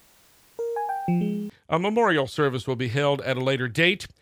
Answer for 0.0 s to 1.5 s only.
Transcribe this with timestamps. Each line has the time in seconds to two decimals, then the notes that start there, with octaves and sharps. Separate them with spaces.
0.59 A#4
0.76 G#5
0.89 G5
1.08 F3
1.21 G#3